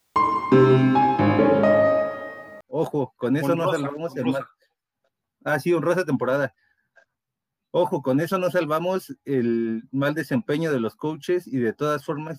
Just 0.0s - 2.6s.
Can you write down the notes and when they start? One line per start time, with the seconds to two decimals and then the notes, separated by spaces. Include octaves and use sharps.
0.16 C6
0.52 C3
0.95 G#5
1.19 G#1
1.39 C#4
1.63 D#5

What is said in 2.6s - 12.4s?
Ojo, con eso no Honrosa, salvamos el honrosa. mar. Ha sido honrosa temporada. Ojo, con eso no salvamos el mal desempeño de los coaches y de todas formas